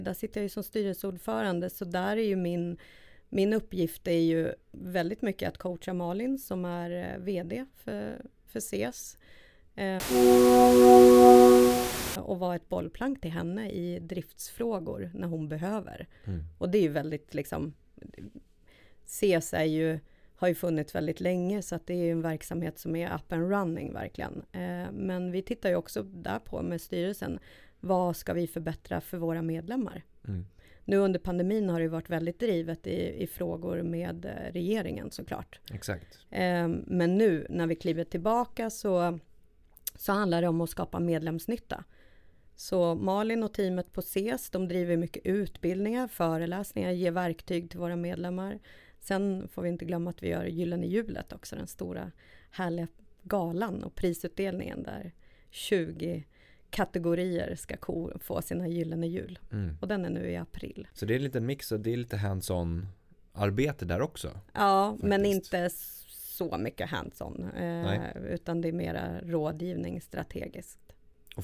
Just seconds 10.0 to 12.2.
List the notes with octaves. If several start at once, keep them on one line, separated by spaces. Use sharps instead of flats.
B3 F#4